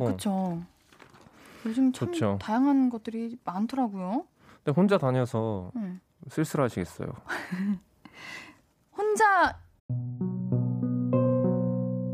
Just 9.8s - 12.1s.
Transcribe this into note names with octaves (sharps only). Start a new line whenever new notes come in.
B2
F#3
B2
B3
B2 C5
F#3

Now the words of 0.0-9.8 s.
그렇죠. 요즘 참 좋죠. 다양한 것들이 많더라고요. 근데 혼자 다녀서 음. 쓸쓸하시겠어요. 혼자